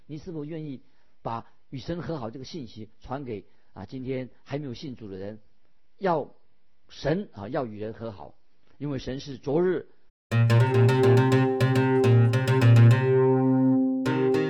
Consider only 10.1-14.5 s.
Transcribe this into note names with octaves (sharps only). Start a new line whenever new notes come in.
A#2
A#2
C3
A#2
C3
A#2
C3
C3
C3
C3
A#2
C3
C3
A#2
A#2
C3
C3 D#3
D#3